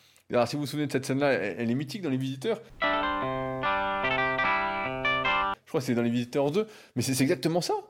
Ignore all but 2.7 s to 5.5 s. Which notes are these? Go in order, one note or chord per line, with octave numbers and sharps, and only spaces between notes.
G3 D4 E5
A4
C5
C3
G3 D4
C3 G4
A4
G4
G4
G3 D4 E4
C3
D5
G3 D4 C5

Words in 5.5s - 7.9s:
Je crois que c'est dans Les Visiteurs 2. Mais c'est exactement ça.